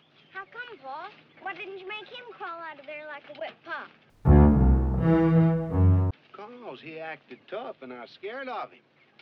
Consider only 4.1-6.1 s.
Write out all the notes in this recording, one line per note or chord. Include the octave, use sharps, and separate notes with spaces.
D2
C2
E3
F#2